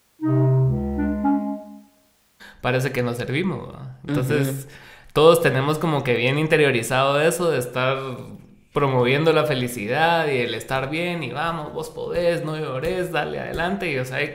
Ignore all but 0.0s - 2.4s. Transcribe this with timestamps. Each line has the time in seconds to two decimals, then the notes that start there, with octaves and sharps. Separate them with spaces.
0.22 C3 D#4
0.60 C#2
0.98 G#3 D4
1.23 C#4